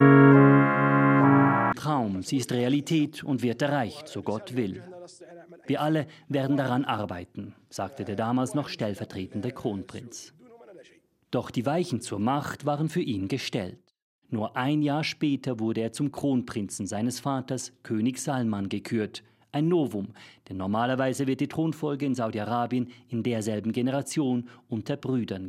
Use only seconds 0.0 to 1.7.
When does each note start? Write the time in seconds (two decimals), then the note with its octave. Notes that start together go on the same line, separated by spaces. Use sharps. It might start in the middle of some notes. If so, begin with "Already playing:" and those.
Already playing: C#3 A#3 E4 A#4 C#5
0.32 G#3 C#4 F4 C5
0.76 C#3
1.20 A#2 G3 C#4 E4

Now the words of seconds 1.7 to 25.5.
Traum, sie ist Realität und wird erreicht, so Gott will. Wir alle werden daran arbeiten, sagte der damals noch stellvertretende Kronprinz. Doch die Weichen zur Macht waren für ihn gestellt. Nur ein Jahr später wurde er zum Kronprinzen seines Vaters, König Salman, gekürt– ein Novum, denn normalerweise wird die Thronfolge in Saudi-Arabien in derselben Generation unter Brüdern